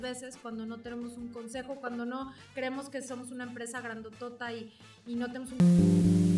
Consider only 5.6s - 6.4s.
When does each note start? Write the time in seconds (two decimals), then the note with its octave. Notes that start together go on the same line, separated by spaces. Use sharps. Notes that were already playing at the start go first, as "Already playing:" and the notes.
Already playing: F3
5.79 G2
6.05 G2